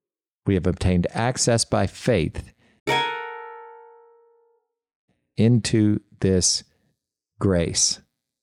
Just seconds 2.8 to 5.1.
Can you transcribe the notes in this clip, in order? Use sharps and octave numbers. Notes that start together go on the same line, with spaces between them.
A4 A#4 F#5 G#5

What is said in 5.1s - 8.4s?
into this grace,